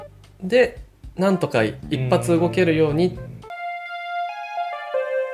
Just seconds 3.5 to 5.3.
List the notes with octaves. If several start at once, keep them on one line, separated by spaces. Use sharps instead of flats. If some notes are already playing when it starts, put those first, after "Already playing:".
Already playing: F5
F5
G#5
G#5
F5
D5
C5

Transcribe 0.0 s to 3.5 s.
でなんとか一発動けるように